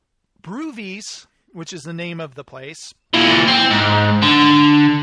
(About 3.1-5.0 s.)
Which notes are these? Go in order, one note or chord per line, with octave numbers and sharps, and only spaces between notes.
A#2 E3
C4
G#2
D3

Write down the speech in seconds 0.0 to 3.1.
Brewvies which is the name of the place,